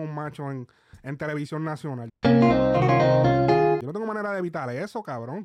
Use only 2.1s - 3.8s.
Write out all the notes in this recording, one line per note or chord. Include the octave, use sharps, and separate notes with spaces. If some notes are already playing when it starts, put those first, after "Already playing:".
C3 A#3 C#4
F4
C2 C4 D#4
D#3 F4
F#4
C#4 F4
C3 C4 D#4
C2 C#4 F4
D#3 F4 G#4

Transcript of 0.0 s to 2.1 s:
un macho en, en televisión nacional?